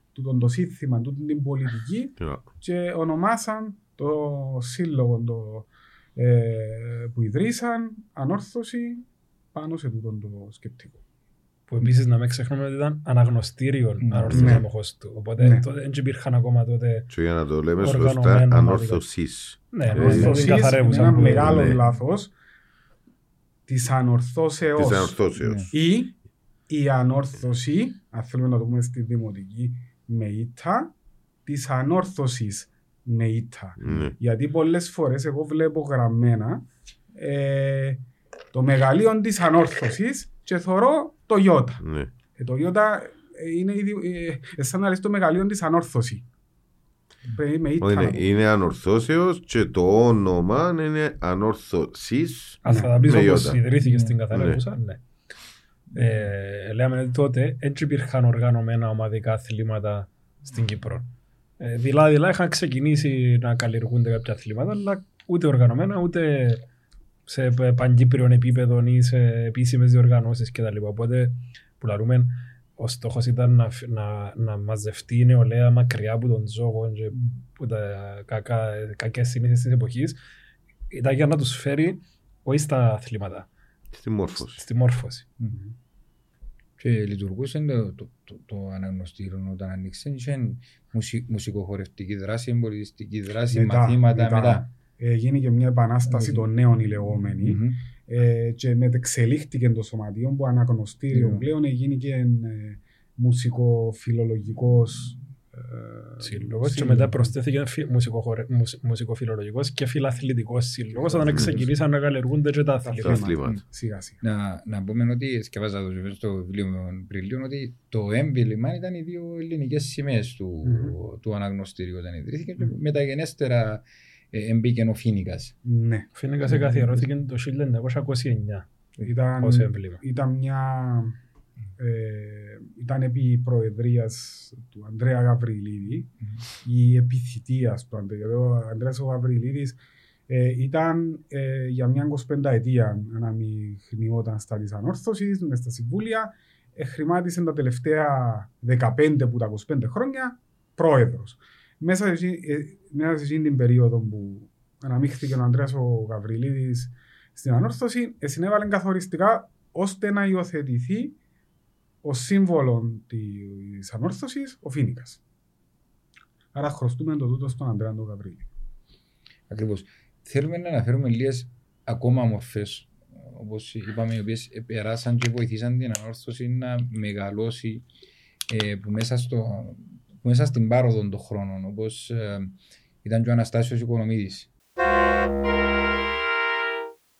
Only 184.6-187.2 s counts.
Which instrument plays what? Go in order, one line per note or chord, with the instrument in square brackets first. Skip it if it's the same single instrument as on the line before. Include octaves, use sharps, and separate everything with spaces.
[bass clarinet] C#2 [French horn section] F#2 [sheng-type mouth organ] F4 F#4 C5
[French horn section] E4 G4 A#4 [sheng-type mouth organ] C6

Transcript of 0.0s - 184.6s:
τούτον το σύνθημα, τούτον την πολιτική και ονομάσαν το σύλλογο το, ε, που ιδρύσαν ανόρθωση πάνω σε τούτον το σκεπτικό. Που επίσης να μην ξεχνούμε ότι ήταν αναγνωστήριο Ναι. ανόρθωσης Ναι. αμοχώς του. Οπότε Ναι. τότε δεν υπήρχαν ακόμα τότε. Και για να το λέμε Οργανωμένα σωστά, ομαδικά. ανόρθωσης. Ναι, Ε, ανόρθωσης Ανορθώσεις καθαρεύουσα. είναι ένα που- μεγάλο ναι. Λάθος της ανορθώσεως Της ανορθώσεως. ή η ανόρθωση, αν θέλουμε να το πούμε στη δημοτική, με ήττα, της ανόρθωσης με ήττα. Ναι. Γιατί πολλές φορές εγώ βλέπω γραμμένα ε, το μεγαλείο της ανόρθωσης και θωρώ το ιώτα. Ναι. Ε, το ιώτα ε, είναι ήδη, ε, ε, σαν να λες το μεγαλείο της ανόρθωση. Πρέπει με ήττα Όχι, να Είναι, το- είναι ανορθώσεως και το όνομα είναι ανόρθωσης. Αν θα τα πεις Με όπως ιώτα. ιδρύθηκε Ναι. στην καθαρεύουσα, ναι. Ε, λέμε ότι τότε έτσι υπήρχαν οργανωμένα ομαδικά αθλήματα στην Κύπρο. Ε, δηλαδή, είχαν ξεκινήσει να καλλιεργούνται κάποια αθλήματα, αλλά ούτε οργανωμένα, ούτε σε π- παγκύπριο επίπεδο ή σε επίσημες διοργανώσεις κτλ. Οπότε, που λαρούμε, ο στόχος ήταν να, φ- να, να μαζευτεί η νεολαία μακριά από τον τζόγο και από τα κακά, κακές συνήθειες της εποχής. Ήταν για να τους φέρει όχι στα αθλήματα, Στη μόρφωση. στη μόρφωση. Και λειτουργούσε το, το, το, το αναγνωστήριο όταν ανοίξε. Είχε μουσι, μουσικοχορευτική δράση, πολιτιστική δράση, Μετά, μαθήματα μετά. μετά. Ε, γίνει μια επανάσταση Ε, των νέων οι λεγόμενοι. Μμμ. Ε, και μετεξελίχθηκε το σωματείο που αναγνωστήριο Ναι. πλέον έγινε και ε, μουσικοφιλολογικός ε, Σύλλογος και σύλλογος. μετά προσθέθηκε φι- μουσικοχωρε- μουσ- μουσικοφιλολογικός και φιλαθλητικός σύλλογος όταν ξεκινήσαν να καλλιεργούνται και τα Τα αθλήματα. αθλήματα. Σιγά σιγά. Να, να πούμε ότι σκεφάζα το βιβλίο στο βιβλίο μου πριν λίγο ότι το έμβλημα ήταν οι δύο ελληνικές σημαίες του, Μμμ. του αναγνωστήριου όταν ιδρύθηκε και μεταγενέστερα ε, εμπήκε ο Φίνικας. Ναι. Ο Φίνικας εκαθιερώθηκε το 1929 Ήταν, ως έμβλημα. ήταν μια... Ε, ήταν επί προεδρίας του Ανδρέα Γαβριλίδη η επιθυτείας του Ανδρέα. Γιατί Ο Ανδρέας ο Γαβριλίδης ε, ήταν ε, για μια 25 ετία αναμειχνιόταν στα της ανόρθωσης, μες στα συμβούλια, ε, χρημάτισε τα τελευταία 15 που τα 25 χρόνια πρόεδρος. Μέσα σε, εκείνη- ε, μέσα σε εκείνη την περίοδο που αναμίχθηκε ο Ανδρέας ο Γαβριλίδης στην ανόρθωση, ε, συνέβαλε καθοριστικά ώστε να υιοθετηθεί ο σύμβολο της ανόρθωσης ο Φίνικας. Άρα χρωστούμε το τούτο στον Ανδρέα τον Γαβρίλη. Ακριβώς. Θέλουμε να αναφέρουμε λίγες ακόμα μορφές, όπως είπαμε, οι οποίες περάσαν και βοηθήσαν την ανόρθωση να μεγαλώσει ε, που, μέσα στο, που μέσα στην πάροδο των χρόνων. Όπως ήταν και ο Αναστάσιος Οικονομίδης.